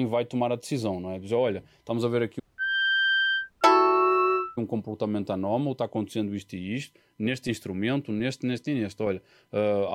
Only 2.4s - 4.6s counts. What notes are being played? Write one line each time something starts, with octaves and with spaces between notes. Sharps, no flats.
G6
G3 E4 F#4 A4 E6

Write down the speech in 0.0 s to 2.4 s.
vai tomar a decisão, não é? Dizer, olha, estamos a ver aqui